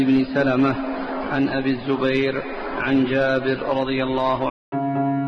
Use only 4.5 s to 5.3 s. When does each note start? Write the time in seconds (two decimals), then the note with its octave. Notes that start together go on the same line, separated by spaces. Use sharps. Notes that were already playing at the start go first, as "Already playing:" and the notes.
4.72 C#3
4.95 C#3